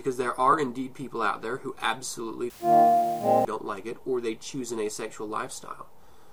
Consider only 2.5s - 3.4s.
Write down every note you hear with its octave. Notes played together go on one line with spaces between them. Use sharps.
D#3 A#3 F4
A#2 G#3 C4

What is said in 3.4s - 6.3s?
don't like it or they choose an asexual lifestyle.